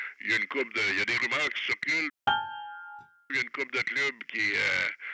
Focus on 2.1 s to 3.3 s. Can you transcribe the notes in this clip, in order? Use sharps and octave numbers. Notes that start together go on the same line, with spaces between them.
G#5 A5 F6 G6 G7